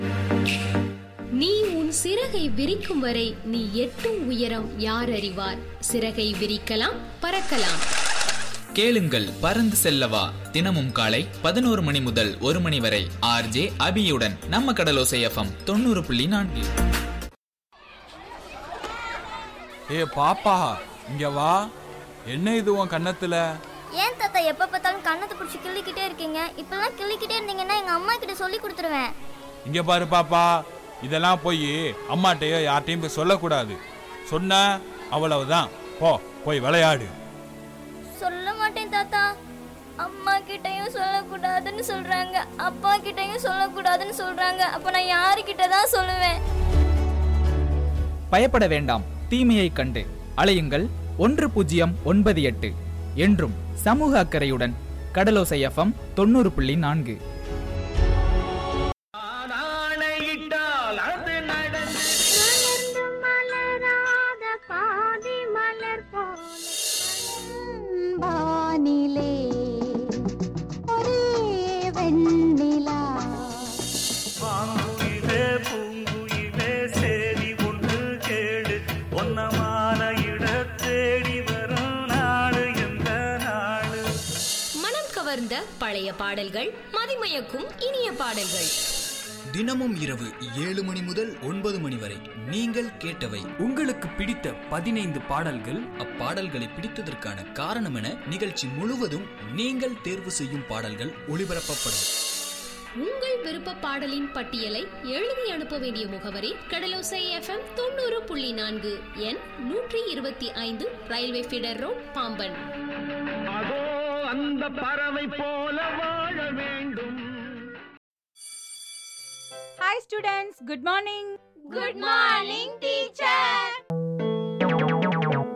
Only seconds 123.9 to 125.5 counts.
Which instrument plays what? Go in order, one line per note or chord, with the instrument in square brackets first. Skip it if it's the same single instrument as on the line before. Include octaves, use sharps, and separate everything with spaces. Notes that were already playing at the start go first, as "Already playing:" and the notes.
Already playing: [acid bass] E3
[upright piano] A3
[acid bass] F#3 [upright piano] B3
[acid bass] E3 [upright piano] A3
[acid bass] D#3 [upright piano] B3
[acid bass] E3 [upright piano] A3
[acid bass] F#3 [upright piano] G#3
[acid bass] E3 [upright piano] A3
[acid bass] D#3
[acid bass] C#3 [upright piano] B3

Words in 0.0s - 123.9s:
நீ உன் சிறகை விரிக்கும் வரை நீ எட்டும் உயரம் யார் அறிவார்? சிறகை விரிக்கலாம் பறக்கலாம். கேளுங்கள் பறந்து செல்லவா. தினமும் காலை பதினோரு மணி முதல் ஒரு மணி வரை. ஆர்ஜே அபியுடன் நம்ம கடலோசை எஃப்எம் தொண்ணூறு புள்ளி நான்கு. ஏ பாப்பா இங்க வா. என்ன இது உன் கன்னத்துல? ஏன் தாத்தா எப்ப பார்த்தாலும் கண்ணத்தை பிடிச்சி கிள்ளிக்கிட்டே இருக்கீங்க? இப்பெல்லாம் கிள்ளிக்கிட்டே இருந்தீங்கன்னா எங்க அம்மா கிட்ட சொல்லி கொடுத்துருவேன். இங்க பாரு பாப்பா. இதெல்லாம் போய் அம்மாட்டையோ யார்ட்டையும் போய் சொல்லக்கூடாது. சொன்ன அவ்வளவுதான். போ போய் விளையாடு. சொல்ல மாட்டேன் தாத்தா. அம்மா கிட்டயும் சொல்லக்கூடாதுன்னு சொல்றாங்க. அப்பா கிட்டயும் சொல்லக்கூடாதுன்னு சொல்றாங்க. அப்ப நான் யாருக்கிட்ட தான் சொல்லுவேன்? பயப்பட வேண்டாம். தீமையை கண்டு அலையுங்கள். ஒன்று பூஜ்ஜியம் ஒன்பது எட்டு என்றும் சமூக அக்கறையுடன் கடலோசை எஃப்எம் தொண்ணூறு புள்ளி நான்கு. நடந்து. வானிலே ஒரே வெண்ணிலா. பாங்குயிலே பூங்குயிலே சேதி ஒன்று கேடு ஒன்னமான இட தேடி வரும் நாடு எந்த நாடு? மனம் கவர்ந்த பழைய பாடல்கள் மதிமயக்கும் இனிய பாடல்கள். தினமும் இரவு ஏழு மணி முதல் ஒன்பது மணி வரை நீங்கள் கேட்டவை. உங்களுக்கு பிடித்த பதினைந்து பாடல்கள்? அப்பாடல்களை பிடித்ததற்கான காரணம் என நிகழ்ச்சி முழுவதும் நீங்கள் தேர்வு செய்யும் பாடல்கள் ஒளிபரப்பப்படும். உங்கள் விருப்ப பாடலின் பட்டியலை எழுதி அனுப்ப வேண்டிய முகவரி கடலோசை எஃப்எம் தொண்ணூறு புள்ளி நான்கு எண் நூற்றி இருபத்தி ஐந்து ரயில்வே ஃபீடர் ரோட் பாம்பன். அந்த பறவை போல hi students good morning good morning teacher